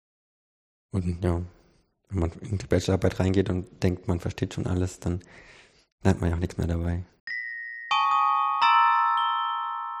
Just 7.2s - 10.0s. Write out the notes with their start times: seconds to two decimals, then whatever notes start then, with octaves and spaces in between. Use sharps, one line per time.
7.27 A#6 B6
7.91 G#5 A5 C#6 D#6 D#7
8.11 D#6
8.62 A#5 C6 E6 A6 D7
9.17 G7